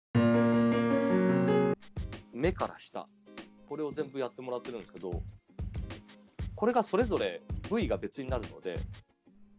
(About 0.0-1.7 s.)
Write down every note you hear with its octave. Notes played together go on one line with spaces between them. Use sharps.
A#2
A#3
A#3
A#3
C#4
F#3
C3
G#4